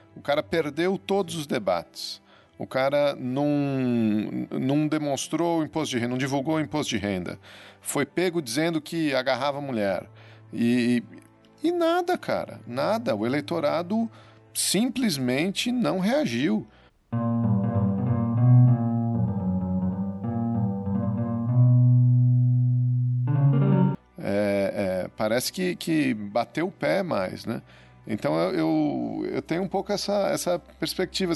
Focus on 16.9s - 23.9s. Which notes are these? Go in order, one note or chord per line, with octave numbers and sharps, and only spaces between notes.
A#2
G2
A#2
G2
B2
A#2
B2
A#2
F#2
G2
F#2
F#2
F#2
G2
A#2
G2
G2
A#2
G2
A#2
B2
D3
C#3
A#3
G3
F#3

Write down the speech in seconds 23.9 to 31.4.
É, é, parece que, que bateu o pé mais, né? Então eu, eu, eu tenho um pouco essa, essa perspectiva.